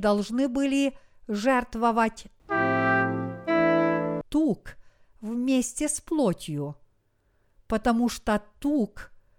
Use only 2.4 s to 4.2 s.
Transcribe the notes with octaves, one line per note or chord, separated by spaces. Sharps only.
A2 F3 C4 E4 G4
E3 A3 D4 E4